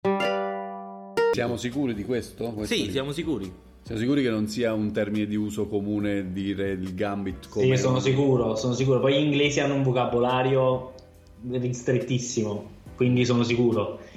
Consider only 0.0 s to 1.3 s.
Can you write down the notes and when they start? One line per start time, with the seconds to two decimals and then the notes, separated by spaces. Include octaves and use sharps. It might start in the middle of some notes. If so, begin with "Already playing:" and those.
0.05 G3
0.20 B4 D5 F5
1.17 A#4